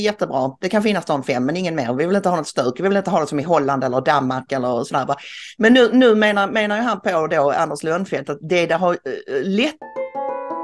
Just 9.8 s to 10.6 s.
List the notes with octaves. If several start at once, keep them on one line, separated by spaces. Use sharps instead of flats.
A5
C5
C#4
B4
E4